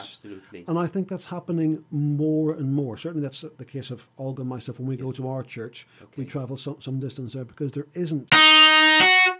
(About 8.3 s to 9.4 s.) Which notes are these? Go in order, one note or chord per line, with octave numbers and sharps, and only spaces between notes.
D#4
F#4